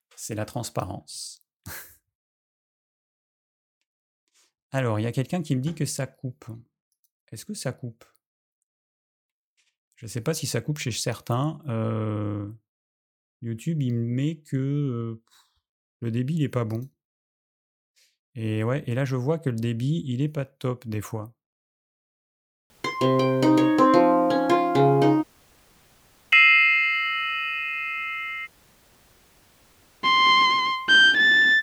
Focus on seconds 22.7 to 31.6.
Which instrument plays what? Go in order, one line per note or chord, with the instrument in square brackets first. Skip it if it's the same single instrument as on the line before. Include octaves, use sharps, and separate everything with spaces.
[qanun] C6
C3
G5
D#4
C#5
C4
F3
C#4
F4
C#3
D#4
[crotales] E6 A#6 C7 D#7 E7 F#7
[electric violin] C6
G6
A6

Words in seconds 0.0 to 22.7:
c'est la transparence. Alors, il y a quelqu'un qui me dit que ça coupe. Est-ce que ça coupe? Je ne sais pas si ça coupe chez certains. Euh, YouTube, il met que euh, le débit, il est pas bon. Et là, je vois que le débit, il est pas top des fois.